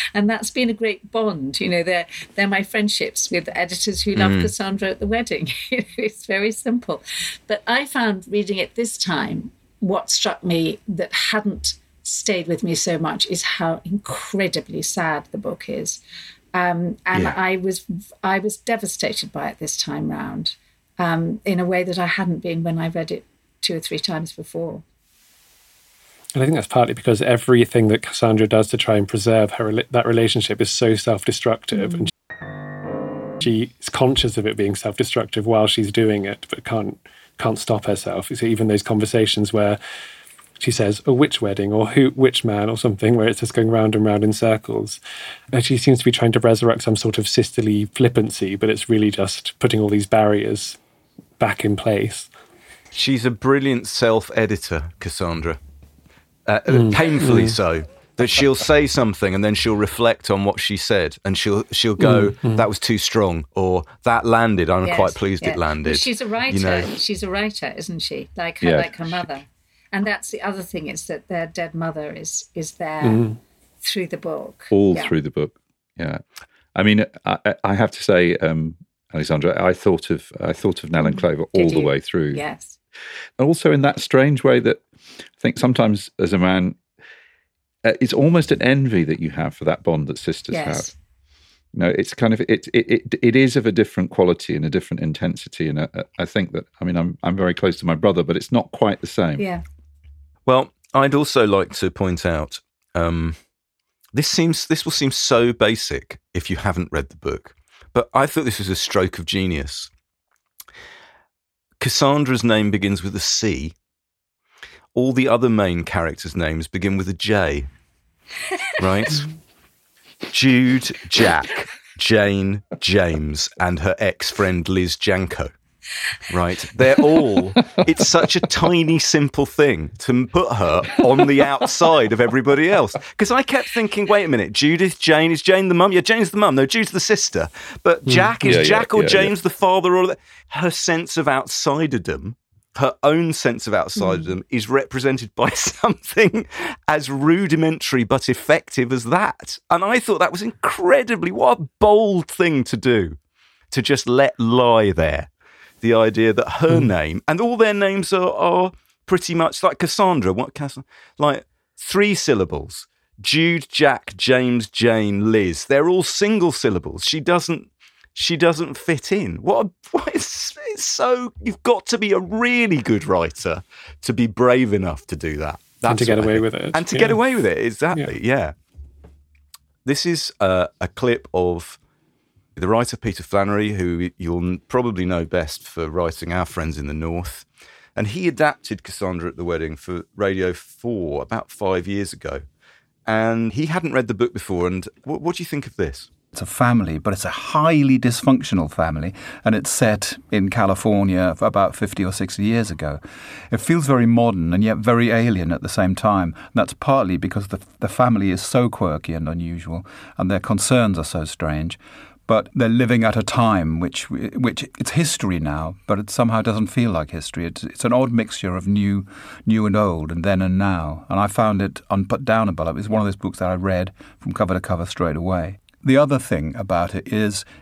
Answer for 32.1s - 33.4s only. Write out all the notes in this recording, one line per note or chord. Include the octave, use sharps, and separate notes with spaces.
A#6
G1 A6
G2 D#3 G#3 C4